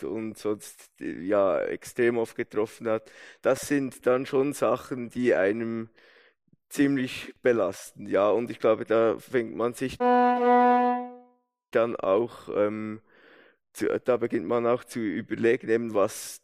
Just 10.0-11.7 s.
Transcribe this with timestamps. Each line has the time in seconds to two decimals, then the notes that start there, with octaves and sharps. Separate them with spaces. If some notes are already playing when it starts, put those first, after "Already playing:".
Already playing: B3
10.40 B3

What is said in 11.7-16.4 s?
dann auch, ähm, zu, da beginnt man auch zu überlegen, eben was